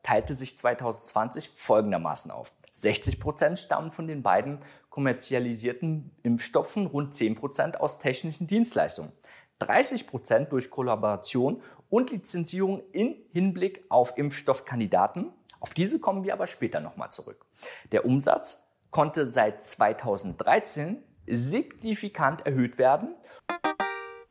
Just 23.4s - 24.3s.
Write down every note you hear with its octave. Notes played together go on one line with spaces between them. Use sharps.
F4
D#4 G4
G4 A#4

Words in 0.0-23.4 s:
teilte sich 2020 folgendermaßen auf. 60 Prozent stammen von den beiden kommerzialisierten Impfstoffen, rund 10 Prozent aus technischen Dienstleistungen. 30 Prozent durch Kollaboration und Lizenzierung in Hinblick auf Impfstoffkandidaten. Auf diese kommen wir aber später nochmal zurück. Der Umsatz konnte seit 2013 signifikant erhöht werden